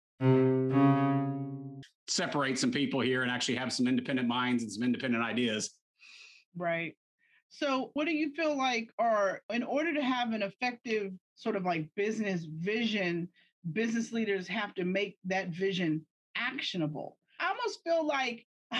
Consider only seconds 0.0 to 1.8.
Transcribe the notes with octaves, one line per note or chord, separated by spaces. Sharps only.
C3
C#3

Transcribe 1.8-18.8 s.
separate some people here and actually have some independent minds and some independent ideas. Right. So, what do you feel like are, in order to have an effective sort of like business vision, business leaders have to make that vision actionable? I almost feel like